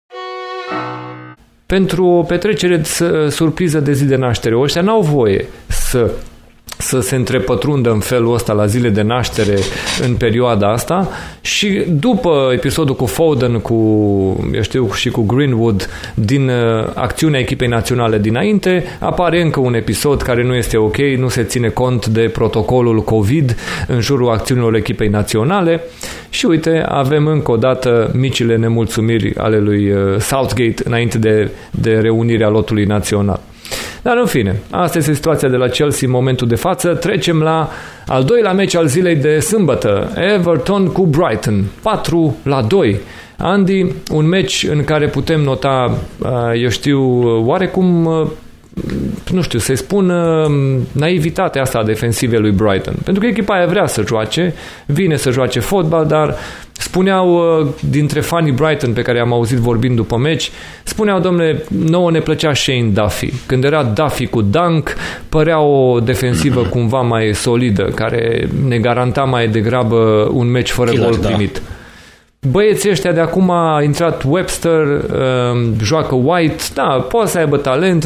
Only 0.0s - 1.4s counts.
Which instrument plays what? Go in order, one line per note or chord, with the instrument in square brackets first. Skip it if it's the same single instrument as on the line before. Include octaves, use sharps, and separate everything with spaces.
[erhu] F#4 [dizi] B4
[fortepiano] B1 E6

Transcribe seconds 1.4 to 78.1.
pentru o petrecere de s- surpriză de zi de naștere. Ăștia n-au voie să să se întrepătrundă în felul ăsta la zile de naștere în perioada asta și după episodul cu Foden, cu, eu știu, și cu Greenwood din uh, acțiunea echipei naționale dinainte, apare încă un episod care nu este ok, nu se ține cont de protocolul COVID în jurul acțiunilor echipei naționale și uite, avem încă o dată micile nemulțumiri ale lui uh, Southgate înainte de, de reunirea lotului național. Dar în fine, asta este situația de la Chelsea în momentul de față. Trecem la al doilea meci al zilei de sâmbătă. Everton cu Brighton. 4 la 2. Andy, un meci în care putem nota, eu știu, oarecum nu știu, să-i spun naivitatea asta a defensivei lui Brighton. Pentru că echipa aia vrea să joace, vine să joace fotbal, dar spuneau uh, dintre fanii Brighton pe care am auzit vorbind după meci, spuneau, domnule, nouă ne plăcea Shane Duffy. Când era Duffy cu Dunk, părea o defensivă cumva mai solidă, care ne garanta mai degrabă un meci fără Killer, gol da. primit. Da. Băieții ăștia de acum a intrat Webster, uh, joacă White, da, poate să aibă talent,